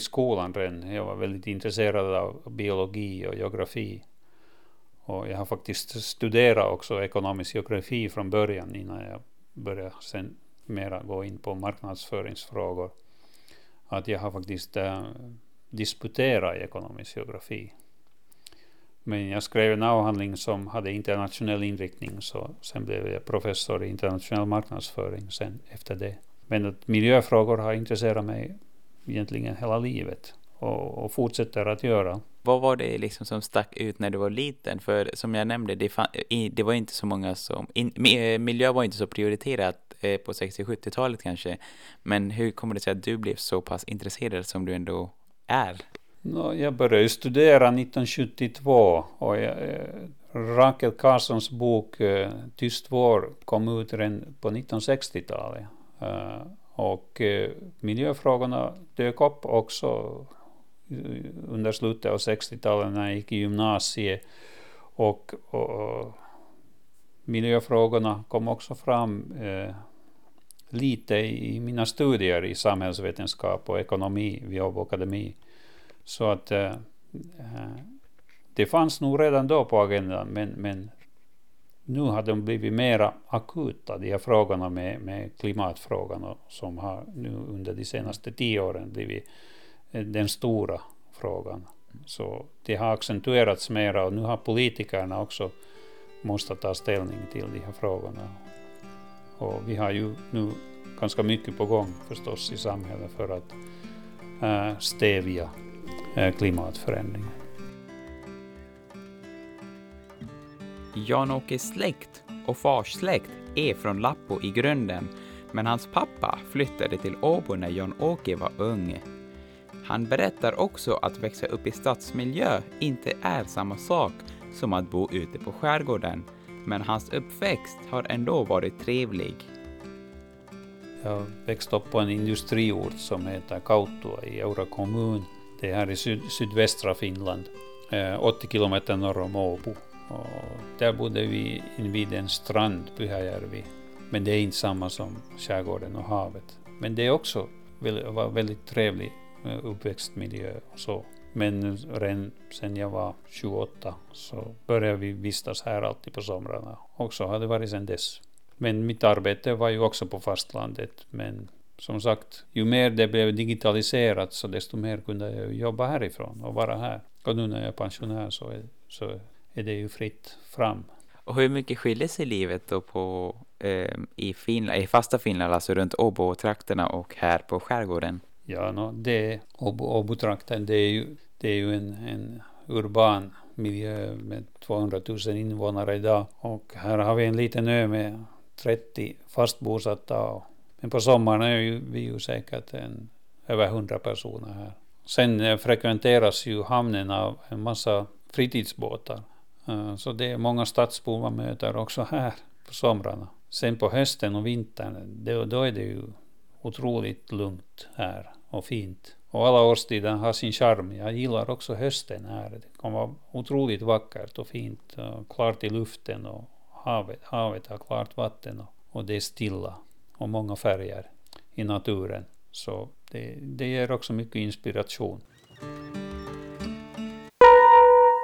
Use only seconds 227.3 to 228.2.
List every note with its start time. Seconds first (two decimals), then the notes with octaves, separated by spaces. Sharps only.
227.41 B4 A#5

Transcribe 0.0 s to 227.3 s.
skolan redan. Jag var väldigt intresserad av biologi och geografi. Och jag har faktiskt studerat också ekonomisk geografi från början innan jag började sen mera gå in på marknadsföringsfrågor. Att jag har faktiskt äh, disputerat i ekonomisk geografi. Men jag skrev en avhandling som hade internationell inriktning så sen blev jag professor i internationell marknadsföring sen efter det. Men att miljöfrågor har intresserat mig egentligen hela livet och, och, fortsätter att göra. Vad var det liksom som stack ut när du var liten? För som jag nämnde, det, fan, det var inte så många som... In, eh, miljö var inte så prioriterat på 60-70-talet kanske. Men hur kommer det sig att du blev så pass intresserad som du ändå är? jag började studera 1972 och jag, eh, Rakel Carlssons bok eh, Tyst vår kom ut redan på 1960-talet. Eh, och eh, miljöfrågorna dök upp också under slutet av 60-talet när jag gick i gymnasiet. Och, och miljöfrågorna kom också fram eh, lite i mina studier i samhällsvetenskap och ekonomi vid Åbo Akademi. Så att eh, eh, det fanns nog redan då på agendan men, men nu har de blivit mera akuta, de här frågorna med, med klimatfrågan och, som har nu under de senaste tio åren blivit eh, den stora frågan. Så det har accentuerats mera och nu har politikerna också måste ta ställning till de här frågorna. Och vi har ju nu ganska mycket på gång förstås i samhället för att äh, stävja eh, äh, klimatförändringen. Jan-Åkes släkt och fars släkt är från Lappo i grunden, men hans pappa flyttade till Åbo när Jan-Åke var ung. Han berättar också att växa upp i stadsmiljö inte är samma sak som att bo ute på skärgården, men hans uppväxt har ändå varit trevlig. Jag växte upp på en industriort som heter Kautua i Eura kommun. Det är här i syd sydvästra Finland, eh, 80 kilometer norr om Åbo. Och där bodde vi invid en strand, Pyhäjärvi. Men det är inte samma som skärgården och havet. Men det är också var väldigt trevlig eh, uppväxtmiljö och så. Men redan sen jag var 28 så började vi vistas här alltid på somrarna. Och så har det varit sedan dess. Men mitt arbete var ju också på fastlandet. Men som sagt, ju mer det blev digitaliserat så desto mer kunde jag jobba härifrån och vara här. Och nu när jag är pensionär så är, så är det ju fritt fram. Och hur mycket skiljer sig livet då på, eh, i, Finland, i fasta Finland, alltså runt Åbo-trakterna och här på skärgården? Ja, no, det Åbo-trakten, det är ju, det är ju en, en urban miljö med 200 000 invånare idag. Och här har vi en liten ö med 30 fastbosatta. Men på sommaren är vi ju säkert en, över 100 personer här. Sen eh, frekventeras ju hamnen av en massa fritidsbåtar. Eh, så det är många stadsbor man möter också här på somrarna. Sen på hösten och vintern, då, då är det ju otroligt lugnt här och fint. Och alla årstider har sin charm. Jag gillar också hösten här. Det kan vara otroligt vackert och fint. Och klart i luften och havet, havet har klart vatten och, och det är stilla och många färger i naturen. Så det, det ger också mycket inspiration.